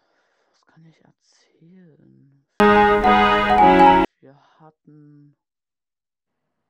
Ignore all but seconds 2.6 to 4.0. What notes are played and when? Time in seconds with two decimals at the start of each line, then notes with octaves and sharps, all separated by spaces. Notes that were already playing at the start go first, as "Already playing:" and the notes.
Already playing: G#3 D#4 G#4
2.76 G#5
3.03 G#3 D#4 G#4 B4 F#5
3.50 F#5
3.58 F#3 C#4 E4 G#5
3.79 G#5
3.86 A#5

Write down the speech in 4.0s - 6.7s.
Wir hatten.